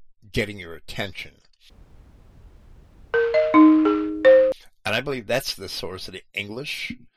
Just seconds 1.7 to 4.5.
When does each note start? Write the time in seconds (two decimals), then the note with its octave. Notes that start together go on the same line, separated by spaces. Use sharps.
3.14 A#4
3.34 D#5
3.54 D#4
3.85 G#4
4.25 C5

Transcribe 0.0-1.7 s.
getting your attention.